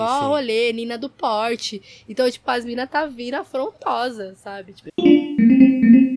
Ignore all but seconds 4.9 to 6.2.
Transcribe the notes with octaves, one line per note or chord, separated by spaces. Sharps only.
F4
D4
A#3
C4
C4
A#3
C4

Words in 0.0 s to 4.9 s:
maior sim. rolê, Nina do Porte. Então, tipo, as minas tá vindo afrontosa, sabe? Tipo,